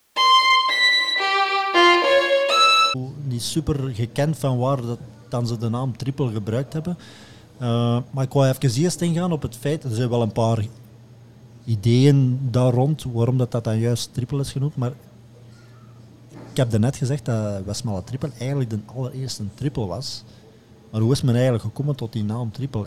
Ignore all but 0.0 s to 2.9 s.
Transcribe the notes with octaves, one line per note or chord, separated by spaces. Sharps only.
C6
B6
G4
F4
C#5
E6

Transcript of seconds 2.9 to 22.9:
niet super gekend van waar dat, dan ze de naam triple gebruikt hebben. Eh, maar ik wou even eerst ingaan op het feit, er zijn wel een paar ideeën daar rond waarom dat, dat dan juist triple is genoemd. Maar ik heb daarnet gezegd dat Westmalle triple eigenlijk de allereerste triple was. Maar hoe is men eigenlijk gekomen tot die naam triple?